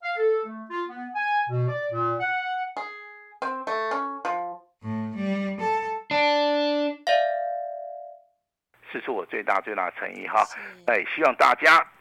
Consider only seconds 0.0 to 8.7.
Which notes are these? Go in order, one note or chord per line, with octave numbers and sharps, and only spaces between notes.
F5
A4
A3
F4
B3
G#5
B2
D5
A#2
F#5
G#4
C4
A3
C#4
F3
A2
G3
A4
D4
D5 E5 F5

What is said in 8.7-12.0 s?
是出我最大最大的诚意哈。那也希望大家。